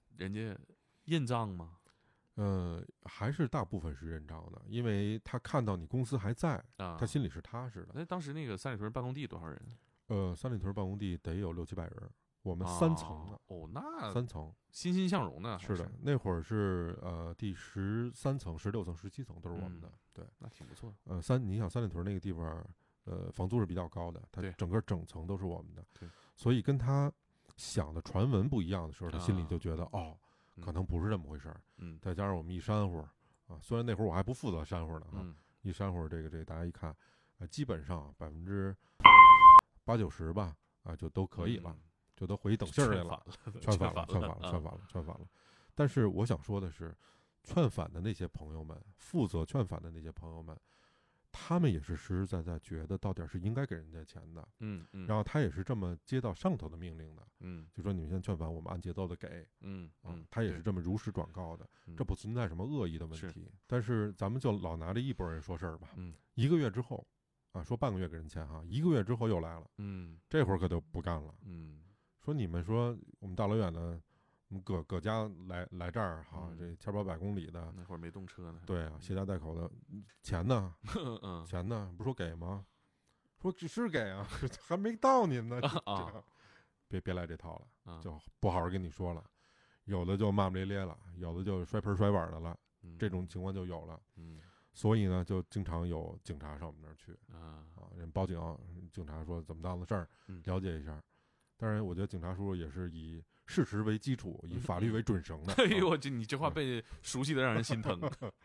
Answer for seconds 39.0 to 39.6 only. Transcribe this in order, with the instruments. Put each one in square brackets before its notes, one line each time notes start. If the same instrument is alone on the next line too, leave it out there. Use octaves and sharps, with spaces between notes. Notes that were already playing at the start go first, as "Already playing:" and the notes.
[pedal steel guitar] C6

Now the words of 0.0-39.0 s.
人家认账吗？呃，还是大部分是认账的，因为他看到你公司还在，啊，他心里是踏实的。那当时那个三里屯办公地多少人？呃，三里屯办公地得有六七百人，我们三层呢，哦，那三层欣欣向荣的，是的，那会儿是呃第十三层、十六层、十七层都是我们的。嗯对，那挺不错的。呃，三你想三里屯那个地方，呃，房租是比较高的，它整个整层都是我们的对，所以跟他想的传闻不一样的时候，他心里啊就觉得、哦，可能不是这么回事儿。嗯。再加上我们一煽乎啊，虽然那会儿我还不负责煽乎呢啊，嗯。一煽乎这个这个大家一看，呃，基本上百分之